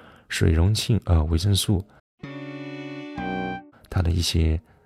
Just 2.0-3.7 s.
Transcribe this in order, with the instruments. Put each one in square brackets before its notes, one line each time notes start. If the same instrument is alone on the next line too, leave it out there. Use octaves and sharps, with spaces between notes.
[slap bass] C#3 [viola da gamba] D4 F#4
[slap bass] B1 [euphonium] F#2 [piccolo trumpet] G5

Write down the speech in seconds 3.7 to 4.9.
它的一些